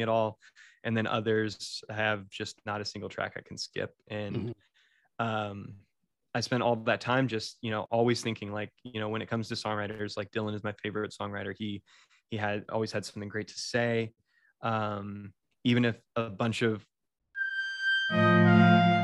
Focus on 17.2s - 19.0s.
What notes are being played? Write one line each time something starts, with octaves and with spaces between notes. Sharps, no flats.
G6
A2 F3 D#5
F5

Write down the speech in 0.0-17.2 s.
at all and then others have just not a single track i can skip and mm-hmm. um I spent all that time just, you know, always thinking like, you know, when it comes to songwriters, like Dylan is my favorite songwriter. He he had always had something great to say. Um, even if a bunch of